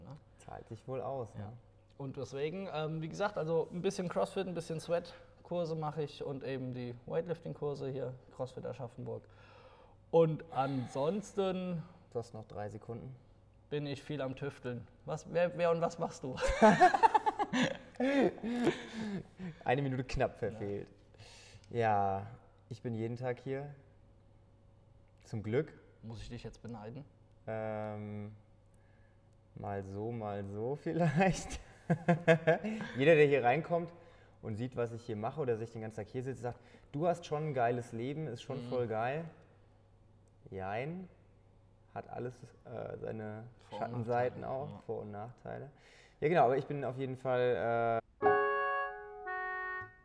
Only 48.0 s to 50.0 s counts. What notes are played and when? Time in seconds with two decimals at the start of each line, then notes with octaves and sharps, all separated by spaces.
48.22 G#4 C#5 F#5
49.27 F#4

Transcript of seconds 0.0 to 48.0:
Ne? Zahlt sich wohl aus. Ne? Und deswegen, ähm, wie gesagt, also ein bisschen Crossfit, ein bisschen Sweat-Kurse mache ich und eben die Weightlifting-Kurse hier, Crossfit Aschaffenburg. Und ansonsten Du hast noch drei Sekunden. Bin ich viel am Tüfteln. Was, wer, wer und was machst du? Eine Minute knapp verfehlt. Ja. ich bin jeden Tag hier. Zum Glück. Muss ich dich jetzt beneiden? Ähm, mal so, mal so vielleicht. Jeder, der hier reinkommt und sieht, was ich hier mache oder sich den ganzen Tag hier sitzt, sagt, du hast schon ein geiles Leben, ist Mhm. schon voll geil. Jein. Hat alles äh, seine Vor- Schattenseiten auch, ja. Vor- und Nachteile. Ja, genau, aber ich bin auf jeden Fall,